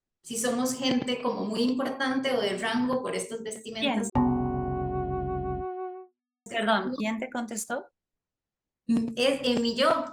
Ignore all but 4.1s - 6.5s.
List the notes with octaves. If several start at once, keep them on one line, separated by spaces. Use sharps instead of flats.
F1 C2 C#3 B3 F#4